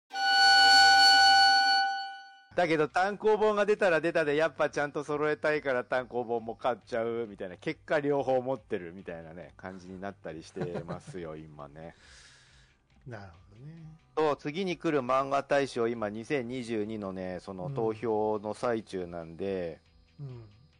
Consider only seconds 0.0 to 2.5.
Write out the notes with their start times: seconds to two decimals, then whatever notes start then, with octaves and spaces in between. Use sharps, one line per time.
0.17 G5 F#6